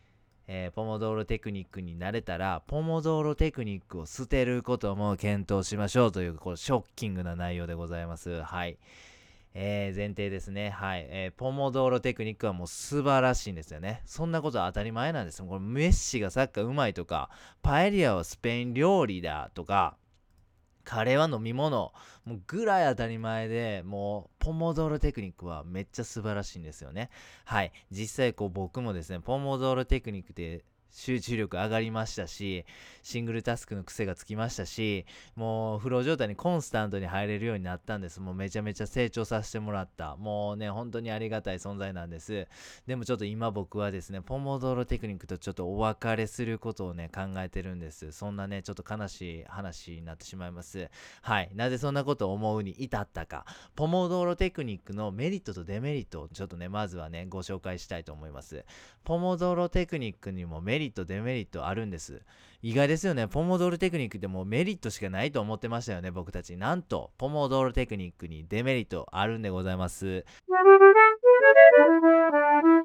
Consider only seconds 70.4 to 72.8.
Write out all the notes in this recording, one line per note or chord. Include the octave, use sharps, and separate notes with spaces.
F#4
G4
G4
A4
B4
A4 C#5
C#5 E5
B4 D5
D4
E4
E4
D4
E4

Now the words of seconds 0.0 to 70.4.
えーポモドーロテクニックに慣れたら、ポモドーロテクニックを捨てることも検討しましょうという、こうショッキングな内容でございます。はい。えー前提ですね。はい、えーポモドーロテクニックはもう素晴らしいんですよね。そんなことは当たり前なんですよ。これメッシがサッカーうまいとか、パエリアはスペイン料理だとか、カレーは飲み物もうぐらい当たり前でもうポモドーロテクニックはめっちゃ素晴らしいんですよねはい実際こう僕もですねポモドーロテクニックで集中力上がりましたしシングルタスクの癖がつきましたしもうフロー状態にコンスタントに入れるようになったんです。もうめちゃめちゃ成長させてもらった。もうね本当にありがたい存在なんです。でもちょっと今僕はですねポモドロテクニックとちょっとお別れすることをね考えてるんです。そんなねちょっと悲しい話になってしまいます。はい。なぜそんなことを思うに至ったか。ポモドロテクニックのメリットとデメリットをちょっとねまずはねご紹介したいと思います。ポモドロテクニックにもメリットリットデメリットあるんです。意外ですよね。ポモドーロテクニックってもメリットしかないと思ってましたよね僕たち。なんとポモドーロテクニックにデメリットあるんでございます。